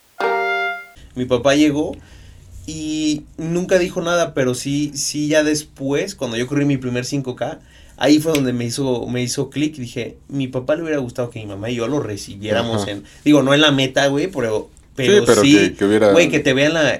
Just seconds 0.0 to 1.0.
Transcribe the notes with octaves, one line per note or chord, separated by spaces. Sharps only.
G3 A#4 F5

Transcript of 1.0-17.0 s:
Mi papá llegó y nunca dijo nada, pero sí, sí ya después, cuando yo corrí mi primer 5K, ahí fue donde me hizo, me hizo clic y dije, mi papá le hubiera gustado que mi mamá y yo lo recibiéramos en, digo, no en la meta, güey, pero pero sí, que, güey, que te vean la...